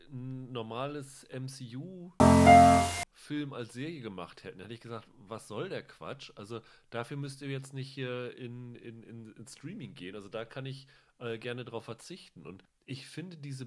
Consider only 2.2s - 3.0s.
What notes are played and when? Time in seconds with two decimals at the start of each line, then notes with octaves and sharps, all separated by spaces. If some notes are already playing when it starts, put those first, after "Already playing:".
Already playing: F2 C3 A3
2.46 F5